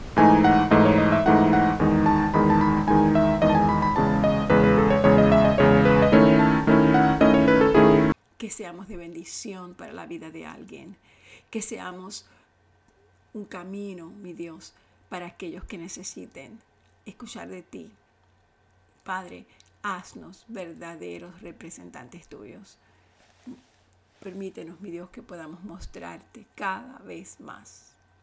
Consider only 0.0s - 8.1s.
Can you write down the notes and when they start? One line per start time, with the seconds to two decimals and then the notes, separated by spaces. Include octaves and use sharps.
0.17 G#2 E3 A3 D#4 G#5
0.44 F#5
0.71 G#2 E3 A3 D#4 D#5
0.85 C#5
0.98 D#5
1.12 E5
1.26 G#2 E3 A3 D#4 F#5
1.53 F#5
1.80 E2 D#3 G#3 D#4
2.06 A5
2.34 E2 D#3 G#3 D#4 B5
2.50 A5
2.61 B5
2.87 E2 D#3 G#3 D#4 G#5
3.15 E5
3.42 E2 D#3 G#3 D#4 D#5
3.49 A5
3.55 G#5
3.69 B5
3.82 B5
3.96 E2 C#3 G#3 A5
4.24 D#5
4.50 E2 C#3 G#3 B4
4.64 B4
4.78 A4
4.90 C#5
5.04 E2 C#3 G#3 C#5
5.18 D#5
5.32 E5
5.45 D#5
5.58 E2 C#3 G#3 C#5
5.85 B4
6.02 D#5
6.12 D#3 A3 C#4 E4 C#5
6.39 A5
6.67 D#3 A3 C#4 E4
6.94 F#5
7.20 D#3 A3 C#4 E4 D#5
7.34 C#5
7.48 B4
7.61 A4
7.75 D#3 A3 C#4 E4 G#4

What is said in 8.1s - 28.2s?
que seamos de bendición para la vida de alguien, que seamos un camino, mi Dios, para aquellos que necesiten escuchar de ti. Padre, haznos verdaderos representantes tuyos. Permítenos, mi Dios, que podamos mostrarte cada vez más.